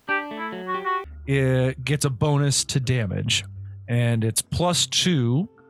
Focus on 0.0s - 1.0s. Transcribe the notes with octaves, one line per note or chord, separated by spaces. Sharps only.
D4 G4
A3
E4
F#3
F#4
G4
F#4